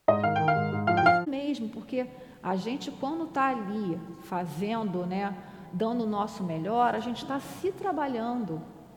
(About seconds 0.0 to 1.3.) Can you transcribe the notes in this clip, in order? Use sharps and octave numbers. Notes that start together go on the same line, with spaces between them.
G#2 D#5
D#3 F5
D#3 G5
F5
G#2
G#2
F3 F5
G5
F3 F5